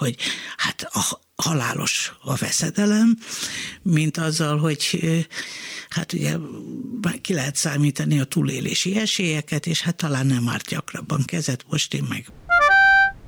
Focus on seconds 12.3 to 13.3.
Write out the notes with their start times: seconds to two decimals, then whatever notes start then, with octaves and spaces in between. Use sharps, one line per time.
12.50 F5
12.60 D5
12.70 G5